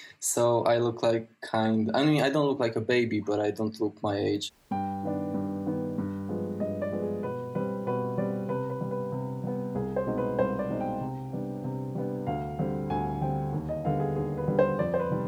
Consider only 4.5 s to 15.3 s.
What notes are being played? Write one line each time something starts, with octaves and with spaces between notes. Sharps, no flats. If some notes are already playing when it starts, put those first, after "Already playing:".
G2 G5
D#3 B3 D4
G2
D#3 B3 D4
G2
F3 G#3 B3
G2 D#5
D5
F3 G#3 B3
G#4
B2 B4
G3 C4 B4
B2 B4
G3 C4 D5
C3 B4
B4
G3 B3
B4
C3
G3 B3
C2 G#4
C5
B2 G#3 C4 D#4
B4
C2 C5
D5
B2 G#3 C4 D#4
G5
C3
G3 B3 D4
C3
G3 B3 D4
D2 F5
D3 G3 C4
D2 G#5
D3 G3 C4 G5
D#2
D#5
D3 G3 B3 F5
G#4
D#2 G#4
B4
D3 G3 B3
C5
F2 D5
C5
B4
C3 D#3 G3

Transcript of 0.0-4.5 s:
So I look like kind. I mean, I don't look like a baby, but I don't look my age.